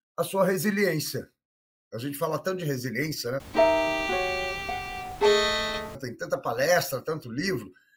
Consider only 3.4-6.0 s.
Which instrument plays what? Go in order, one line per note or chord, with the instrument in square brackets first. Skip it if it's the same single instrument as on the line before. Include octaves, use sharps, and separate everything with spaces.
[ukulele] D#4 A#4 E5 [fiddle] G4
[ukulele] F#4 C#5
F#5
[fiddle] A3 D#5 [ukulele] G#4 A5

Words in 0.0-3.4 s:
a sua resiliência. A gente fala tanto de resiliência, né?